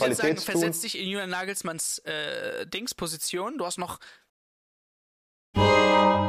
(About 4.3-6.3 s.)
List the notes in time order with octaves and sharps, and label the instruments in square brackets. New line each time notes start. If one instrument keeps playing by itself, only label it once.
[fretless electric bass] G2 [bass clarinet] G3 [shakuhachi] D#4 [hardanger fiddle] G#4 C5